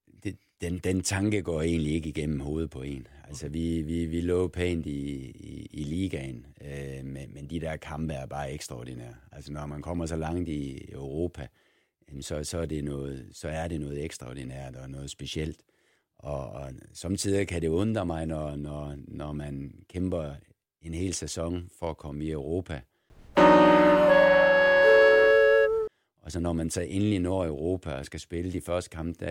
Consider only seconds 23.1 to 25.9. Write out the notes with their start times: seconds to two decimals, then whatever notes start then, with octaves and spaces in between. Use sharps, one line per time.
23.37 E2 F#3 D4 D#4 D5
24.08 C#5
24.84 A4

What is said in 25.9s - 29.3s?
og så når man så endelig når Europa og skal spille de første kampe der